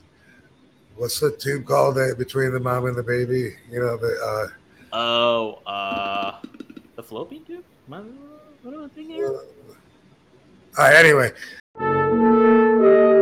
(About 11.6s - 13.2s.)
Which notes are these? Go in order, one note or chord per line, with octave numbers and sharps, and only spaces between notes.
F#1 A4
A#3 A4
G4 D#5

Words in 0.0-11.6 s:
what's the tube called uh, between the mom and the baby? You know, the uh, Oh, uh, the fallopian tube? What am I thinking here? Uh, anyway,